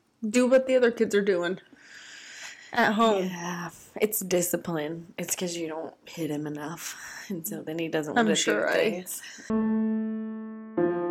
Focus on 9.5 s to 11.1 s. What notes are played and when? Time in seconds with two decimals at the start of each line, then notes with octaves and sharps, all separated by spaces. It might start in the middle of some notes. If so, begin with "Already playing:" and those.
Already playing: A3
10.77 F3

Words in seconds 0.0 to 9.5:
Do what the other kids are doing at home. yeah, it's discipline. It's because you don't hit him enough, and so then he doesn't I'm want to sure do I- things.